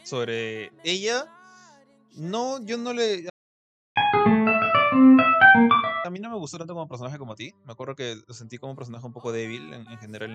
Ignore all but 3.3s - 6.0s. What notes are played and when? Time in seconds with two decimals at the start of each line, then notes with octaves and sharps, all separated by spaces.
3.97 G#5
4.14 G#4
4.26 A3
4.47 E5
4.62 E5
4.75 D5
4.92 C4
5.19 E5
5.41 G5
5.55 A#3
5.71 D6
5.84 E5